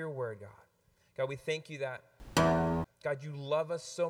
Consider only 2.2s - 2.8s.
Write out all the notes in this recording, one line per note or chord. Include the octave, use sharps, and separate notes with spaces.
E2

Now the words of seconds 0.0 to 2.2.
your word, God. God, we thank you that,